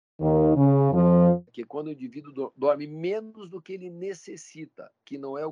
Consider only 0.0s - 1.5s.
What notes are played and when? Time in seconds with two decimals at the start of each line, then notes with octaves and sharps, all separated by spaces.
0.21 D#2 D#3
0.57 C#3
0.92 F2 F3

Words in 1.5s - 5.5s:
que é quando o indivíduo dorme menos do que ele necessita, que não é o